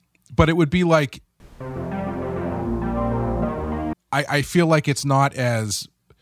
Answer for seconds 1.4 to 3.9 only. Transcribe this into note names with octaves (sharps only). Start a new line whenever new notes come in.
C3
F2
G3
F2
C3
F2
A#2
A#1
G3
C4
A#2
A#1
D#3
D#2
A#3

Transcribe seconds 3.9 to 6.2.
I, I feel like it's not as